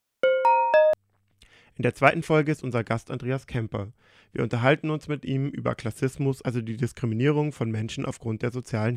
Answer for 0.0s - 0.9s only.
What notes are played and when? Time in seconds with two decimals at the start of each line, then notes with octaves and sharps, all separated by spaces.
0.23 C5
0.45 A#5
0.74 D#5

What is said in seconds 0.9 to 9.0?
In der zweiten Folge ist unser Gast Andreas Kemper. Wir unterhalten uns mit ihm über Klassismus, also die Diskriminierung von Menschen aufgrund der sozialen